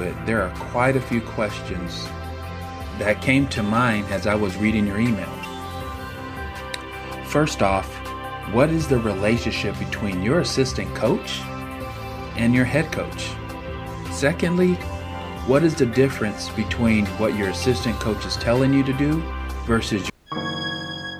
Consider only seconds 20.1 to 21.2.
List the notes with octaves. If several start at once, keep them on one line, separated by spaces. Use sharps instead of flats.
F#1 D#3 C#6 G#6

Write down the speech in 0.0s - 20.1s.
it, there are quite a few questions that came to mind as I was reading your email. First off, what is the relationship between your assistant coach and your head coach? Secondly, what is the difference between what your assistant coach is telling you to do versus